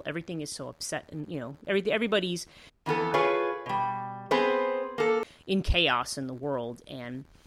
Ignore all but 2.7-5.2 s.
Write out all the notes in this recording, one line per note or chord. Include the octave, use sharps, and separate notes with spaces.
F2 E3 B3 A4
F4 G#4 B4 C#5
B2 G3
B3 C4 G#4 B4 C5
A#3 A4